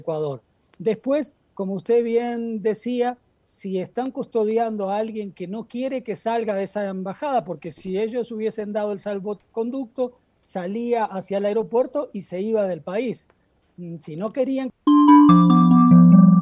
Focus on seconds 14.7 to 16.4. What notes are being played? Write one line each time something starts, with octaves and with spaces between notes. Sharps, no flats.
D4 C6
D4 B5
F3 D6
B3 D6
B3
F3
G3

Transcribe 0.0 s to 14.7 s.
Ecuador. Después, como usted bien decía, si están custodiando a alguien que no quiere que salga de esa embajada, porque si ellos hubiesen dado el salvoconducto, salía hacia el aeropuerto y se iba del país. Mm, si no querían